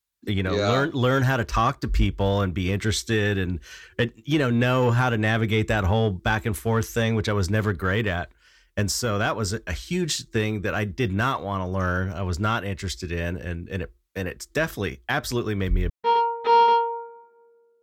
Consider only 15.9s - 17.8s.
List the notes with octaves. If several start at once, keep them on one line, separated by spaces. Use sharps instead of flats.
A#4
A#4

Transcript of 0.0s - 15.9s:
you know Yeah. learn learn how to talk to people and be interested and, and you know know how to navigate that whole back and forth thing which I was never great at and so that was a, a huge thing that I did not want to learn I was not interested in and and it and it's definitely absolutely made me a